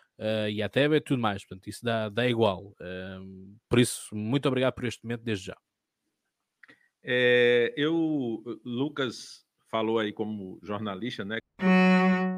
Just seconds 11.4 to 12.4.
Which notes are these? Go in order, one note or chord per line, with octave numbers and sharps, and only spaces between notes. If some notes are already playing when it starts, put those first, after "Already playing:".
F#3 F#4